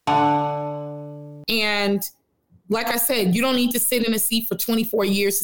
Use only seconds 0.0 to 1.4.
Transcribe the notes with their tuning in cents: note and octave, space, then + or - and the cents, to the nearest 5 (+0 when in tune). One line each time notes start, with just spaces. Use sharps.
D3 +0 F#5 +5